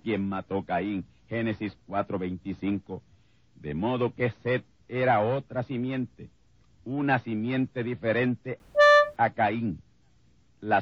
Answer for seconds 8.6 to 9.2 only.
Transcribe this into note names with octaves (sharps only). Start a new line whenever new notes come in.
D5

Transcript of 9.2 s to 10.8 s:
a Caín. La